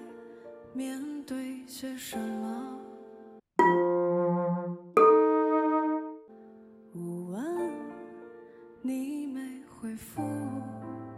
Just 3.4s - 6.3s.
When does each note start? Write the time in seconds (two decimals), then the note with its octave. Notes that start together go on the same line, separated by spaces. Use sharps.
3.59 F3 F4
4.97 D#4 A4